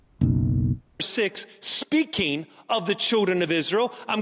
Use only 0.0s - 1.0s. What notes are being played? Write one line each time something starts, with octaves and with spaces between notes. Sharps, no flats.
F#1 B1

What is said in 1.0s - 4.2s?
6 speaking of the children of Israel. I'm